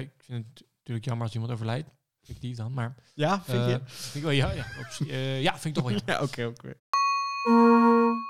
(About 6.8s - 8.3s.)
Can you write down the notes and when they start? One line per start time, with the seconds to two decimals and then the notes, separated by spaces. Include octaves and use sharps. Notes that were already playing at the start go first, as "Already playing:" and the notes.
6.93 C#6
7.47 A#3 A#4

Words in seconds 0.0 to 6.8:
Ik vind het natuurlijk jammer als iemand overlijdt. Fictief dan, maar... Ja, vind eh, je? Vind ik wel, ja, ja, op- eh, ja, vind ik toch wel. Ja, oké, oké.